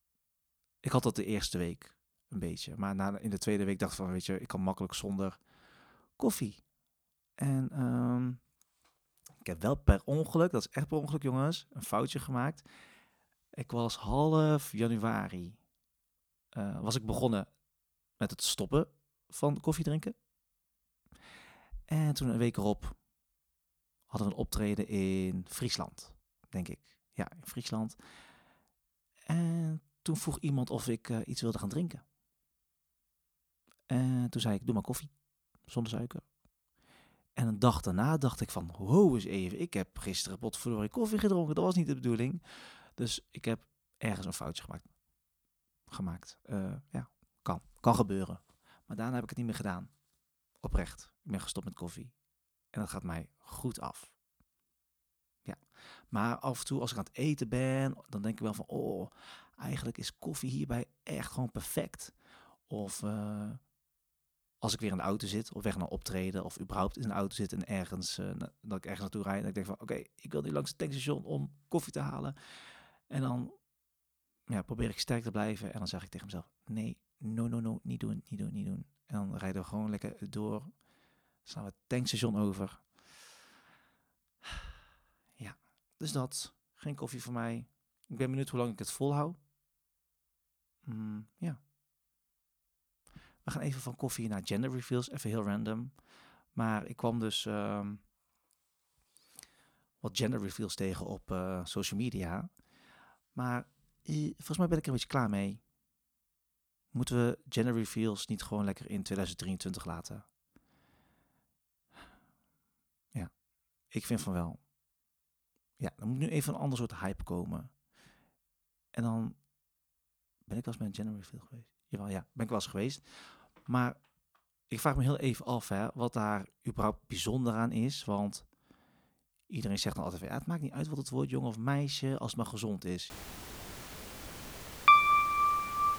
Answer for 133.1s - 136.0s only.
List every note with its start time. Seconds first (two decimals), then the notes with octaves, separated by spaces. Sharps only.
134.88 D6